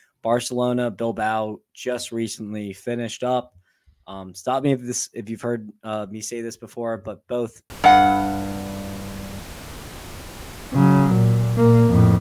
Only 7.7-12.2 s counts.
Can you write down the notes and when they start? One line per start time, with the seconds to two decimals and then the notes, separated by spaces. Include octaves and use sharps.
7.84 G2 F#5
10.74 C#3 F#3
11.14 A#2
11.57 A#2 A#3
11.89 F2 A2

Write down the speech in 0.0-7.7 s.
Barcelona, Bilbao just recently finished up. Um, stop me if this if you've heard uh, me say this before, but both